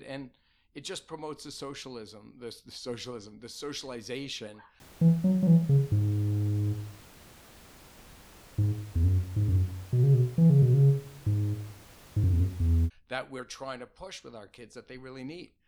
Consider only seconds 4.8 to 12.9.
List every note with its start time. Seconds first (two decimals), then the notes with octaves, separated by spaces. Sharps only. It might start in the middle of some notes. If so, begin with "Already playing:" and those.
5.01 E3
5.24 F#3
5.43 F#3
5.47 E3
5.69 C#3
5.92 G#2
8.58 G#2
8.95 E2
9.04 F#2
9.36 G#2
9.48 F#2
9.93 B2
10.03 C#3
10.14 B2
10.38 E3
10.50 C#3
10.62 B2
10.74 C#3
11.26 G#2
12.16 G#2
12.23 F#2
12.33 E2
12.40 F#2
12.60 E2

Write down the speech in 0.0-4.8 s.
And it just promotes the socialism, the, the socialism, the socialization